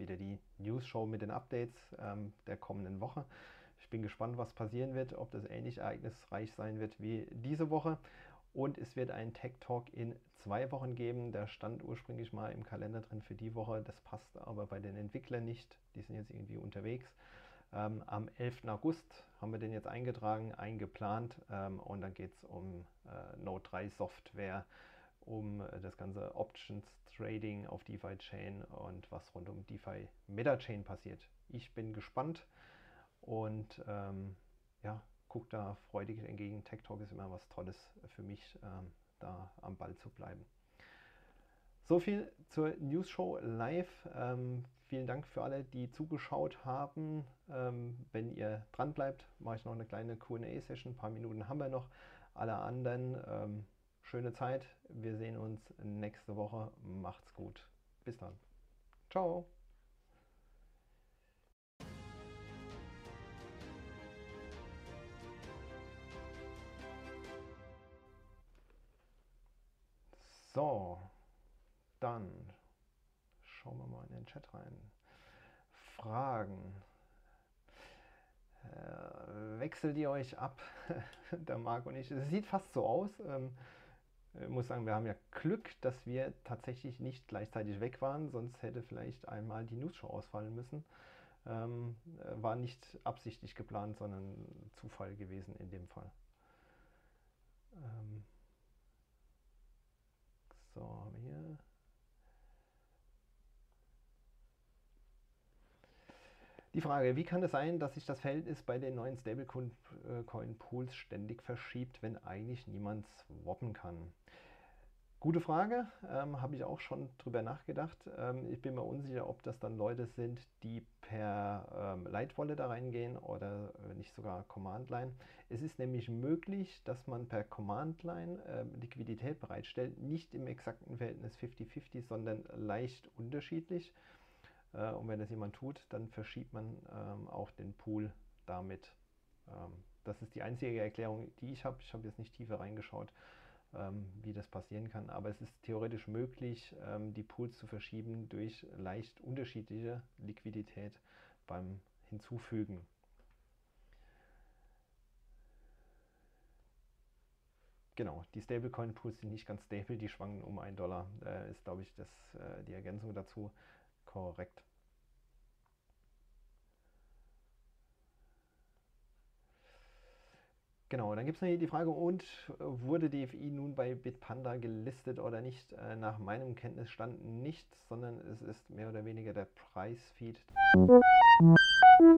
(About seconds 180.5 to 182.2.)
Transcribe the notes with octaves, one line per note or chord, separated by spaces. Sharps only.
G5
F#2
B3
F#5
A#5
E3
G6
F#5
E4